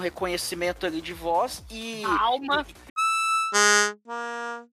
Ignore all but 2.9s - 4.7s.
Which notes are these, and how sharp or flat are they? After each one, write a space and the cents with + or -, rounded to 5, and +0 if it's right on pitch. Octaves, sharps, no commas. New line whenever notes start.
E6 +0
G#3 -5
A#3 +20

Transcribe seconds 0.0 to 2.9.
um reconhecimento ali de voz e. Alma.